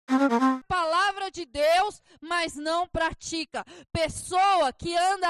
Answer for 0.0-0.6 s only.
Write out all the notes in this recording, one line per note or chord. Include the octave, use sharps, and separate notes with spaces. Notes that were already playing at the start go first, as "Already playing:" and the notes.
C4
C#4
A#3
C4